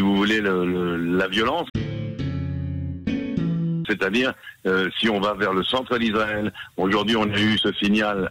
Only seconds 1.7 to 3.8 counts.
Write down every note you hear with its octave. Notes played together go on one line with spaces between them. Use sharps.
A2 D3 D#3 F3
F2 C#3
A3 B3 C#4
E3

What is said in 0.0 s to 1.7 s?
vous voulez, la violence,